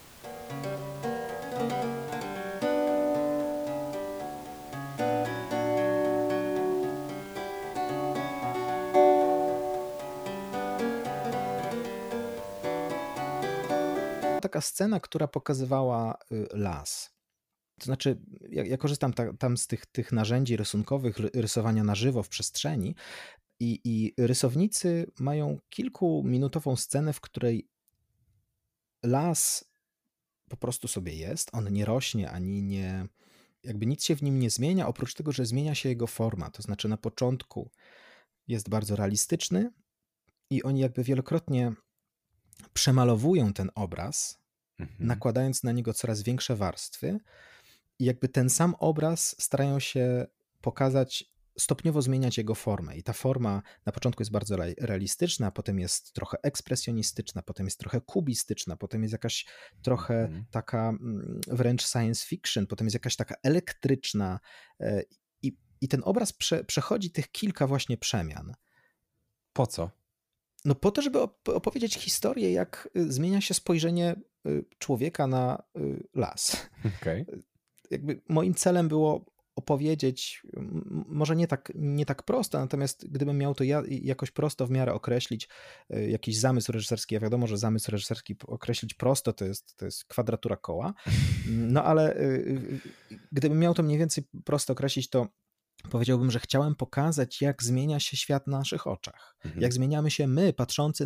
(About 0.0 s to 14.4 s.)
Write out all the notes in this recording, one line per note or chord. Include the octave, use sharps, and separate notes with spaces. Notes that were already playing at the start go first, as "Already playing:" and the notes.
E2 A#3
C#3
G3
G3
E2 A#3
E2
C#4
B3
C#3 A#3
G3 B3
F#2 A#3
D3 A#3
G3
F#3
F#2 B3 D4
F#2
D3
D2
C#3
G3
D2
D2
C#3
A#2 B3 D4
F#3 C#4 E4
A#2 D4 F#4
F#3
A#2
F#3
D2
C#3
G3
D2 E4 G4
D2
D4 F#4
C#3
E2 C#4 E4
B2
D4 F#4
F#3
E2 D4 F#4
E2
B2
D2
C#3
G3
D2 B3 D4
D2 A#3 C#4
C#3 G3 B3
A#3
G2 G3 B3
E3 G3
A#3
G3
G2 A#3
G2
E3 D4 F#4
D2 C#4 E4
C#3 D4 F#4
E3 E4 G4
E4
D2 D4 F#4
D2 E4 G4
C#3 D4 F#4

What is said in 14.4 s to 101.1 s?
taka scena, która pokazywała y, las. To znaczy, ja, ja korzystam ta, tam z tych, tych narzędzi rysunkowych, rysowania na żywo w przestrzeni, i, i rysownicy mają kilkuminutową scenę, w której las po prostu sobie jest, on nie rośnie ani nie, jakby nic się w nim nie zmienia, oprócz tego, że zmienia się jego forma. To znaczy, na początku jest bardzo realistyczny i oni jakby wielokrotnie przemalowują ten obraz, mhm. nakładając na niego coraz większe warstwy, i jakby ten sam obraz starają się pokazać, stopniowo zmieniać jego formę. I ta forma na początku jest bardzo realistyczna, potem jest trochę ekspresjonistyczna, potem jest trochę kubistyczna, potem jest jakaś trochę mhm. taka mm, wręcz science fiction, potem jest jakaś taka elektryczna. E, I, i ten obraz prze, przechodzi tych kilka właśnie przemian. Po co? No po to, żeby opowiedzieć historię, jak y, zmienia się spojrzenie y, człowieka na y, las. Okay. Jakby moim celem było opowiedzieć, może nie tak, nie tak prosto, natomiast gdybym miał to ja, jakoś prosto w miarę określić jakiś zamysł reżyserski, ja wiadomo, że zamysł reżyserski określić prosto to jest, to jest kwadratura koła, no ale gdybym miał to mniej więcej prosto określić, to powiedziałbym, że chciałem pokazać, jak zmienia się świat na naszych oczach, mhm. jak zmieniamy się my, patrzący